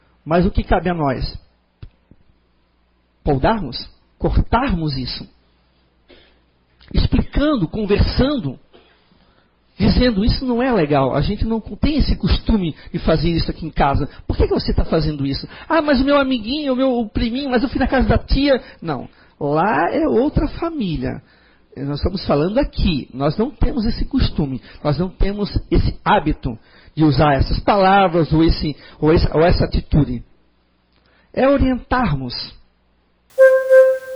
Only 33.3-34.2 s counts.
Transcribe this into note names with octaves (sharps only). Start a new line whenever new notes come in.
C5
C5